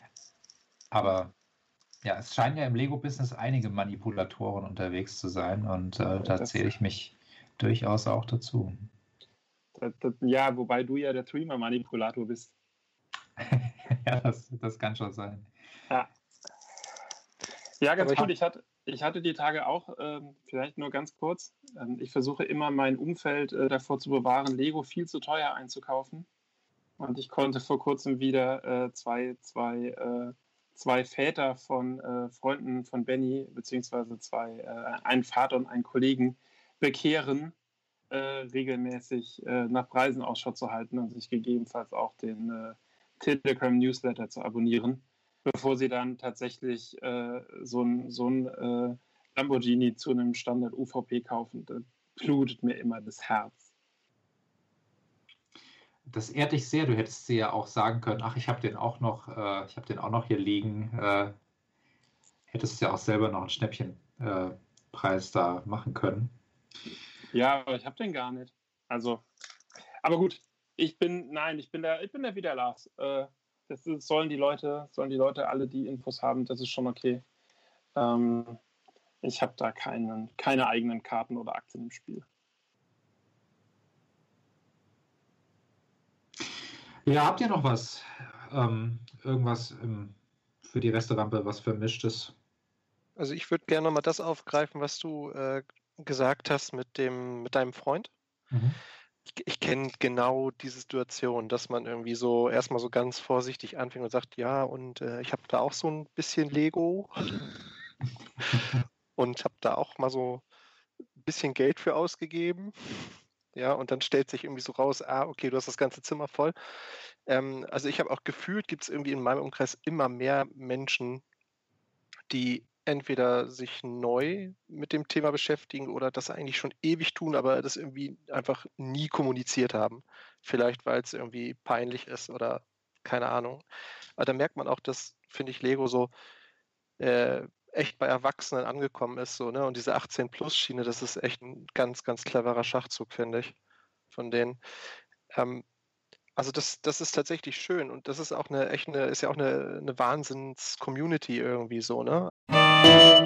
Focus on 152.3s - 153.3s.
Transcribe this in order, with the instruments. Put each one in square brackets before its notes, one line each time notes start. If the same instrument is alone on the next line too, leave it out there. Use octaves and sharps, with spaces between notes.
[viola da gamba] D#3 D5
[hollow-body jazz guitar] E3 [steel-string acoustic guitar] E4 E5 [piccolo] F#7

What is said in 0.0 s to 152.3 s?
Aber ja, es scheinen ja im Lego-Business einige Manipulatoren unterwegs zu sein und äh, da zähle ich mich durchaus auch dazu. Das, das, ja, wobei du ja der Dreamer-Manipulator bist. ja, das, das kann schon sein. Ja. Ja, ganz gut. Ich hatte, ich hatte die Tage auch, ähm, vielleicht nur ganz kurz, ähm, ich versuche immer mein Umfeld äh, davor zu bewahren, Lego viel zu teuer einzukaufen. Und ich konnte vor kurzem wieder äh, zwei, zwei, äh, zwei Väter von äh, Freunden von Benny, beziehungsweise zwei, äh, einen Vater und einen Kollegen bekehren, äh, regelmäßig nach Preisen Ausschau zu halten und sich gegebenenfalls auch den Telegram Newsletter zu abonnieren bevor sie dann tatsächlich äh, so ein, so ein äh, Lamborghini zu einem Standard UVP kaufen. Da blutet mir immer das Herz. Das ehrt dich sehr. Du hättest sie ja auch sagen können, ach, ich habe den auch noch, äh, ich habe den auch noch hier liegen. Äh, hättest ja auch selber noch einen Schnäppchenpreis da machen können. Ja, aber ich habe den gar nicht. Also, aber gut, ich bin, nein, ich bin der, ich bin der wieder Lars. Äh, das ist, sollen die Leute, sollen die Leute alle die Infos haben, das ist schon okay. Ähm, ich habe da keinen, keine eigenen Karten oder Aktien im Spiel. Ja, habt ihr noch was? Ähm, irgendwas im, für die Restaurante, was vermischtes? Also ich würde gerne nochmal das aufgreifen, was du äh, gesagt hast mit dem, mit deinem Freund. Mhm. Ich kenne genau diese Situation, dass man irgendwie so erstmal so ganz vorsichtig anfängt und sagt, ja, und äh, ich habe da auch so ein bisschen Lego und habe da auch mal so ein bisschen Geld für ausgegeben. Ja, und dann stellt sich irgendwie so raus, ah, okay, du hast das ganze Zimmer voll. Ähm, also ich habe auch gefühlt, gibt es irgendwie in meinem Umkreis immer mehr Menschen, die entweder sich neu mit dem Thema beschäftigen oder das eigentlich schon ewig tun, aber das irgendwie einfach nie kommuniziert haben. Vielleicht, weil es irgendwie peinlich ist oder keine Ahnung. Aber da merkt man auch, dass, finde ich, Lego so äh, echt bei Erwachsenen angekommen ist. So, ne? Und diese 18-Plus-Schiene, das ist echt ein ganz, ganz cleverer Schachzug, finde ich, von denen. Ähm, also das, das ist tatsächlich schön und das ist auch eine echt eine, ist ja auch eine, eine Wahnsinns-Community irgendwie so, ne?